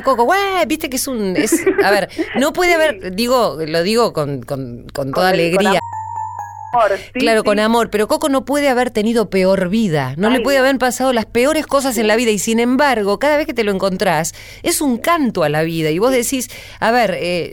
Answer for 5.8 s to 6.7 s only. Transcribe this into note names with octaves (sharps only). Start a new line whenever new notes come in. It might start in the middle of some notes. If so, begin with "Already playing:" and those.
Already playing: G2 A#5 B5
A5
A5
G#5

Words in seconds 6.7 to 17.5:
Con amor, claro, con amor, pero Coco no puede haber tenido peor vida, no le puede haber pasado las peores cosas en la vida y sin embargo, cada vez que te lo encontrás, es un canto a la vida y vos decís, a ver, eh,